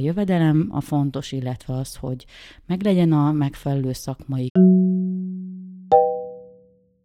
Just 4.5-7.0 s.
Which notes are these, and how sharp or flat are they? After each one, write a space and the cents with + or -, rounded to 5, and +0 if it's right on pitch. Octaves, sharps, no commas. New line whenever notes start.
F#3 +0 F#4 +0
B4 +0 D#5 -15 G5 +0